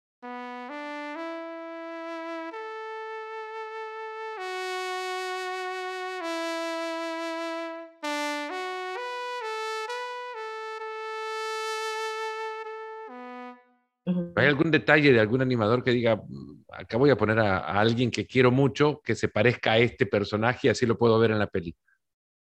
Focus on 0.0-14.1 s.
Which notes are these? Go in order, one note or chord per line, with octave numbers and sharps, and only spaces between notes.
B3
D4
E4
A4
F#4
E4
D4
F#4
B4
A4
B4
A4
A4
A4
B3